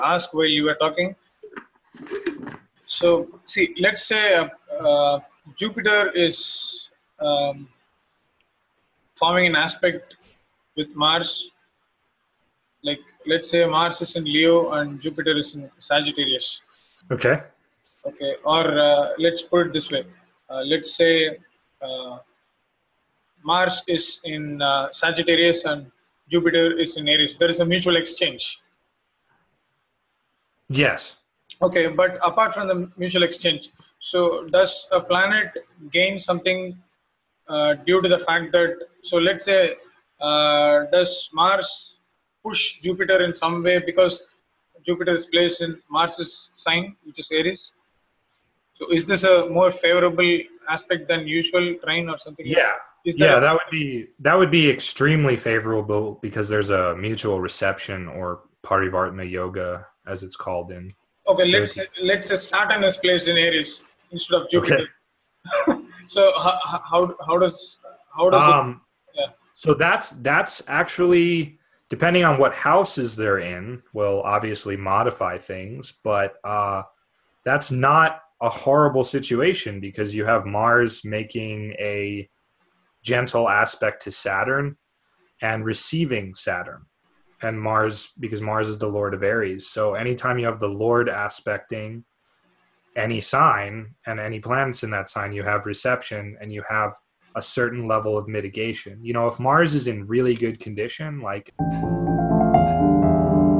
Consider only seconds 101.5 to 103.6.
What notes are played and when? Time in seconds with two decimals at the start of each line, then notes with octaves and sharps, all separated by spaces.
101.59 A1 G5
101.83 A2 F3 A3 G5
102.07 A1 G5
102.18 F5
102.29 A2 F3 A3 E5
102.41 F5
102.54 E2 F5
102.79 D3 G3
103.02 E2 E5
103.26 D3 G3